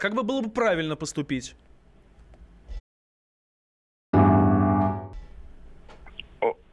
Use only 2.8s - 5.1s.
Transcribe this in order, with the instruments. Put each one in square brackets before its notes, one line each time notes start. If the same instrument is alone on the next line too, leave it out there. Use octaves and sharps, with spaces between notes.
[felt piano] A1 E2 G2 F#4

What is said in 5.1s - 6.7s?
О,